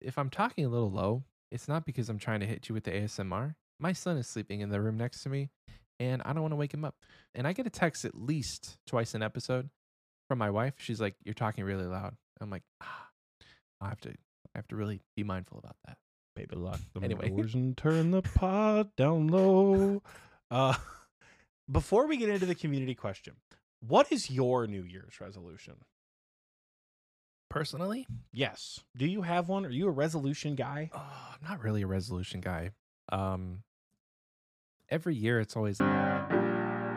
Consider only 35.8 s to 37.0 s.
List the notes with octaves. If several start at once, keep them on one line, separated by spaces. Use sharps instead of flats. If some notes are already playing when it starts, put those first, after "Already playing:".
Already playing: A1 G2 D3 G3 C4
A#1 A#2 G3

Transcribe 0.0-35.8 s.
if I'm talking a little low, it's not because I'm trying to hit you with the ASMR. My son is sleeping in the room next to me, and I don't want to wake him up. And I get a text at least twice an episode from my wife. She's like, "You're talking really loud." I'm like, ah, I have to, I have to really be mindful about that. Baby, lock the Anyway. doors and turn the pod down low. Uh, before we get into the community question, what is your New Year's resolution? Personally, Yes. Do you have one? Are you a resolution guy? Oh, I'm not really a resolution guy. Um, every year it's always